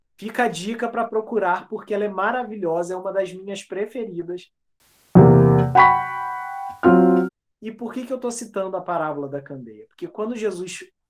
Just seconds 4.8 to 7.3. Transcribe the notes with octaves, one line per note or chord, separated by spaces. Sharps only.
E2 C3 A#3
F#5 G5 B5 C#6 B6
F#3 C4 F4 F6